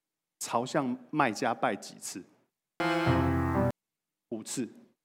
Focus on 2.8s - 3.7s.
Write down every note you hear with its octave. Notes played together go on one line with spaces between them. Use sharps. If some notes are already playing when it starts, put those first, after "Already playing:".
Already playing: E3 F3
F2 C3 E3
B2 G3